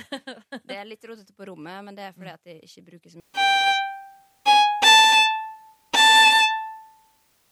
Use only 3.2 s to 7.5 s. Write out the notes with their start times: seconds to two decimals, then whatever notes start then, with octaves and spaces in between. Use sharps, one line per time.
3.36 G5
4.46 G#5
4.83 A5
5.94 A5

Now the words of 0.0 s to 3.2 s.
Det er litt rotete på rommet, men det er fordi at jeg ikke bruker så